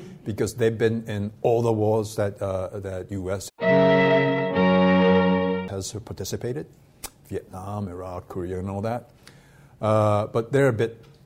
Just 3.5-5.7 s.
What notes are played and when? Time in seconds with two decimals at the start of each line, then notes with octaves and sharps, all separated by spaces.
3.63 C#3 F#3 A#4 E5
4.54 F#2 C#4 A#4